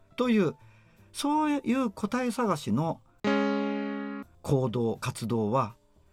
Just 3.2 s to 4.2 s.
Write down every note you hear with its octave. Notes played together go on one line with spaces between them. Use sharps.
G#3 C#4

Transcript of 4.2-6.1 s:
行動活動は